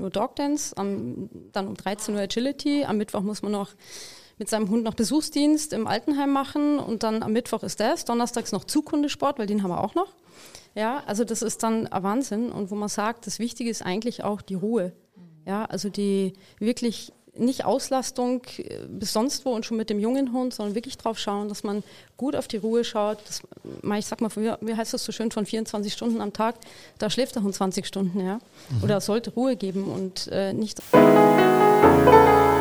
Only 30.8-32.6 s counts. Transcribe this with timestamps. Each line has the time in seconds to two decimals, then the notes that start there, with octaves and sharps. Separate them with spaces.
30.93 D#3 G#3 B3 E4 B4
31.16 G#4
31.38 F#4
31.60 G#4
31.82 E2 C#3 G#3 A4
32.07 B4
32.12 A4
32.27 G#4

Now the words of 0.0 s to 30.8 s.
Uhr Dog Dance, am, dann um 13 Uhr Agility, am Mittwoch muss man noch mit seinem Hund noch Besuchsdienst im Altenheim machen und dann am Mittwoch ist das, donnerstags noch Zukundesport, weil den haben wir auch noch. Ja, also das ist dann ein Wahnsinn und wo man sagt, das Wichtige ist eigentlich auch die Ruhe. Ja, also die wirklich nicht Auslastung äh, bis sonst wo und schon mit dem jungen Hund, sondern wirklich drauf schauen, dass man gut auf die Ruhe schaut. Das, ich sag mal, wie heißt das so schön, von 24 Stunden am Tag, da schläft der Hund 20 Stunden, ja. Mhm. Oder sollte Ruhe geben und äh, nicht,